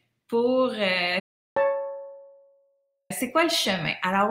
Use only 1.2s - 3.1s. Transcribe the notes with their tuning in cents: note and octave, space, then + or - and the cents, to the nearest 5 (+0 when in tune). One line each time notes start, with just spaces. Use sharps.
C#5 +0 A5 +0